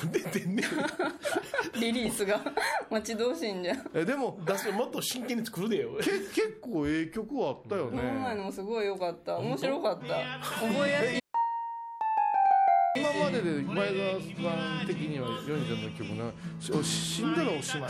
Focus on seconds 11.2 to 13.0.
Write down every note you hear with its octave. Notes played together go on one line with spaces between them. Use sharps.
A#5
A5
G#5
G5
G5
F#5
F5